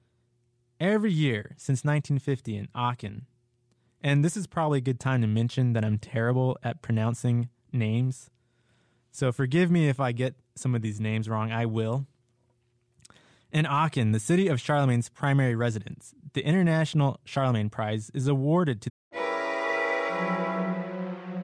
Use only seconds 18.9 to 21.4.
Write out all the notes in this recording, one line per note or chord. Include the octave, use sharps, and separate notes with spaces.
G3 C#4 E4 G#4 A#4 B4 D6
F3 F#3